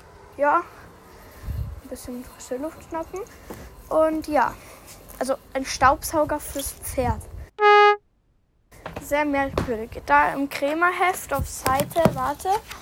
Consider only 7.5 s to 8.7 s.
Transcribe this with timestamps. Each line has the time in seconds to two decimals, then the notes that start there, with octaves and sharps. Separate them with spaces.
7.61 G#4